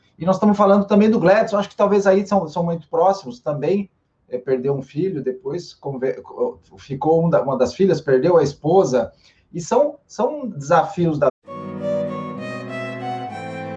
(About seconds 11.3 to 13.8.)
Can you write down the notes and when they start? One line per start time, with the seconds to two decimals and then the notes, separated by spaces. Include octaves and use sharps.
11.47 G2 D#3 F#3 B3 C#5
11.79 D5
12.09 C#5
12.39 B2 G#3 C4 D#5
12.71 E5
13.00 F#5
13.31 G#2 E3 A3 C4 G5